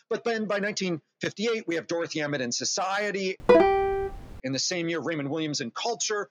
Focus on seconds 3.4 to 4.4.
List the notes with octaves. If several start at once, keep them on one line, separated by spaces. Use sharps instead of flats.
B4
E4
G4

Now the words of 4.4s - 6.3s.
In the same year, Raymond Williams in Culture.